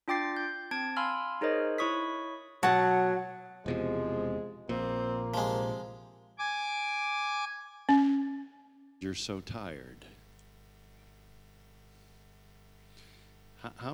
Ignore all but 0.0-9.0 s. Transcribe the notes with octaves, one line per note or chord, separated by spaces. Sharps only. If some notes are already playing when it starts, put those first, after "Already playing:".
D4 F4 G5 D6 A6 C7
G6
C4 A5 G#6 D7
F5 G#5 B5 C6 E6 F6
D#4 G#4 A#4 C5 C#5 D#5
E4 C#5 C#6 D#6 B6
B2 F#3 F#4 F#5 A5
E1 E2 C3 F3 G#3
A#1 A#2 A#3 C4
C3 F3 G#3
G#5 D6
C#4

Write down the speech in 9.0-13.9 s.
you're so tired? How